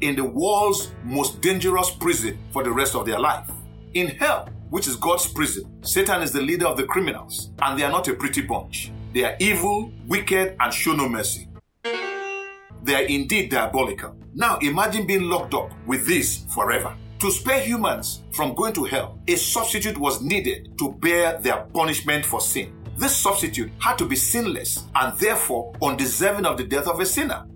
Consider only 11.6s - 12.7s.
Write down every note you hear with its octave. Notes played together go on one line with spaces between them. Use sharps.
A#3
F#4
G4